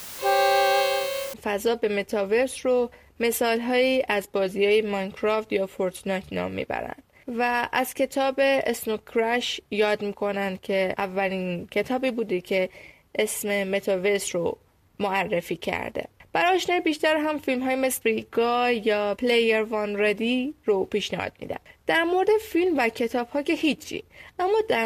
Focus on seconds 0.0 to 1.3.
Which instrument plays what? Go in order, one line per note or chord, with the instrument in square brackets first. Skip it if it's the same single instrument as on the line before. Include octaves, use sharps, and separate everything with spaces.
[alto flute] G4 [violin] C5 C#5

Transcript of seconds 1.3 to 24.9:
فضا به متاورس رو مثالهایی از بازی های Minecraft یا Fortnite نام می‌برند و از کتاب Snow Crash یاد می‌کنن که اولین کتابی بوده که اسم متاورس رو معرفی کرده. برای آشنایی بیشتر هم فیلم های مثل یا پلیر وان ردی رو پیشنهاد میدم. در مورد فیلم و کتاب ها که هیچی. اما در